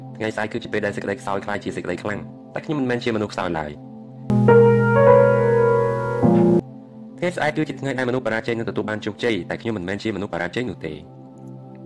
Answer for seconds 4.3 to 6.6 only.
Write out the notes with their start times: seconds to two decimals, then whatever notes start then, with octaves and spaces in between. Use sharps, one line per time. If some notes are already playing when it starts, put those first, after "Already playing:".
Already playing: B2 G#3
4.48 A#4
4.96 C#5
5.07 B4
6.23 A#2 F3 G#3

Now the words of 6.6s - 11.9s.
ថ្ងៃស្អែកគឺជាថ្ងៃដែលមនុស្សបរាជ័យនឹងទទួលបានជោគជ័យតែខ្ញុំមិនមែនជាមនុស្សបរាជ័យនោះទេ